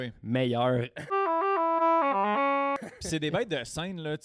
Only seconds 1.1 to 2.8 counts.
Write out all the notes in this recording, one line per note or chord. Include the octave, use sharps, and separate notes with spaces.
G4
E4
G4
E4
E4
C#4
G3
G#3
C#4